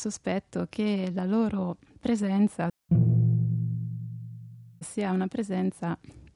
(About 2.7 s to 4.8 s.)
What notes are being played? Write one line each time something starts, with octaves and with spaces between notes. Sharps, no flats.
A#2 C#3 E3 F3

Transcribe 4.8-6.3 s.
sia una presenza